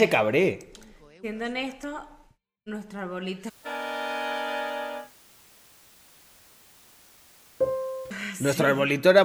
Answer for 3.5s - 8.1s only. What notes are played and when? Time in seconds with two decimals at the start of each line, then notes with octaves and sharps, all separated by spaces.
3.65 B3 D4 A#4 D5 D#5 G#5
7.60 C5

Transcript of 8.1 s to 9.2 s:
así. Nuestro arbolito era